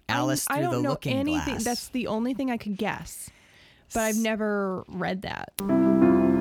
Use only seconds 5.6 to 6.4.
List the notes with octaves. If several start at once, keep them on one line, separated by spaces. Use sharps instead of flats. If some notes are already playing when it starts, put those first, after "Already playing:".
Already playing: G3
C3 E4
G3
F2 F4
C3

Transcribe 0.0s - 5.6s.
Alice I'm- I through don't the know looking anything. glass. That's the only thing I could guess. But I've never read that.